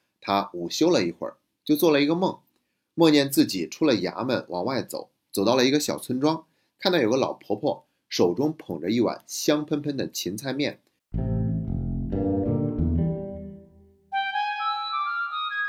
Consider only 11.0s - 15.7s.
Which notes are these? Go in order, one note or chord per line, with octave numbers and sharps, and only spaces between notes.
A1 C3
F1
G2 A#2
A#2 D3 D#3
E2
G3
G5
G#5
E6
D6
F6
D#6
G#6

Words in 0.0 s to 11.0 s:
他午休了一会儿，就做了一个梦，梦见自己出了衙门往外走，走到了一个小村庄，看到有个老婆婆手中捧着一碗香喷喷的芹菜面，